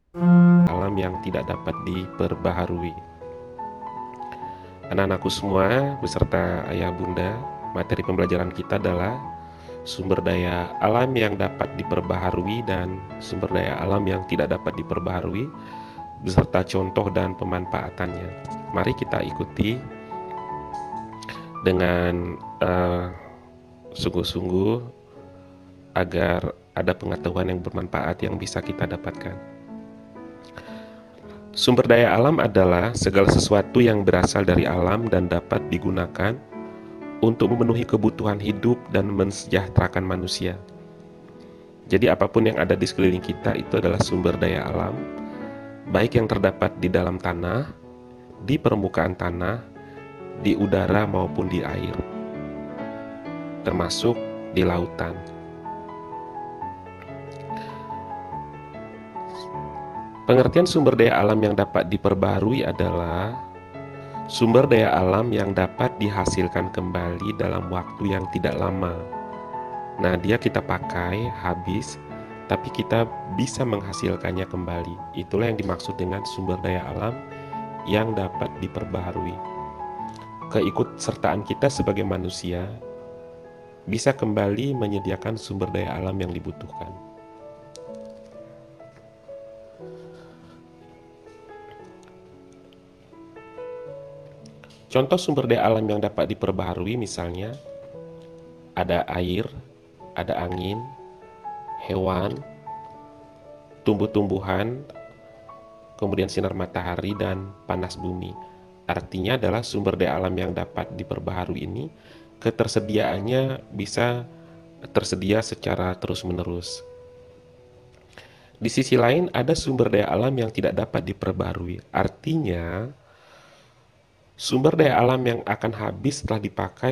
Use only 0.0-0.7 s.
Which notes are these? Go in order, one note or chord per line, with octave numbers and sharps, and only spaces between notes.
F3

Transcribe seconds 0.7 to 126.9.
alam yang tidak dapat diperbaharui. Anak-anakku semua beserta ayah bunda, materi pembelajaran kita adalah sumber daya alam yang dapat diperbaharui dan sumber daya alam yang tidak dapat diperbaharui beserta contoh dan pemanfaatannya. Mari kita ikuti dengan uh, sungguh-sungguh agar ada pengetahuan yang bermanfaat yang bisa kita dapatkan. Sumber daya alam adalah segala sesuatu yang berasal dari alam dan dapat digunakan untuk memenuhi kebutuhan hidup dan mensejahterakan manusia. Jadi apa pun yang ada di sekeliling kita itu adalah sumber daya alam, baik yang terdapat di dalam tanah, di permukaan tanah, di udara maupun di air, termasuk di lautan. Pengertian sumber daya alam yang dapat diperbarui adalah sumber daya alam yang dapat dihasilkan kembali dalam waktu yang tidak lama. Nah, dia kita pakai habis, tapi kita bisa menghasilkannya kembali. Itulah yang dimaksud dengan sumber daya alam yang dapat diperbaharui. Keikut sertaan kita sebagai manusia bisa kembali menyediakan sumber daya alam yang dibutuhkan. Contoh sumber daya alam yang dapat diperbaharui misalnya ada air, ada angin, hewan, tumbuh-tumbuhan, kemudian sinar matahari dan panas bumi. Artinya adalah sumber daya alam yang dapat diperbaharui ini ketersediaannya bisa tersedia secara terus-menerus. Di sisi lain ada sumber daya alam yang tidak dapat diperbaharui. Artinya sumber daya alam yang akan habis setelah dipakai